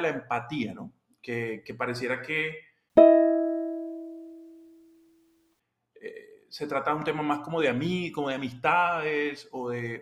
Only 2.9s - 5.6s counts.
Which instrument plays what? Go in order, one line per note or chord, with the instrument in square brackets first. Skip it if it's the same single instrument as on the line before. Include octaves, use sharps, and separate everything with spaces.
[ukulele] E4 D#5